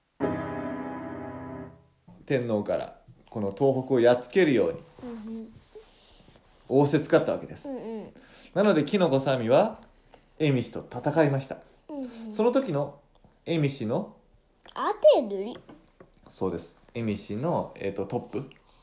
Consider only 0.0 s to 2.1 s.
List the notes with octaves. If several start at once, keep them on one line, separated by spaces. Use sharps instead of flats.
E2 G2 C3 E3 D#4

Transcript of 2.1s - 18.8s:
天皇からこの東北をやっつけるようにうん。仰せつかったわけです。うんうん。なのでキノコサミは蝦夷と戦いました。うんうん。その時の蝦夷のアテルリそうです。蝦夷の、えー、とトップ。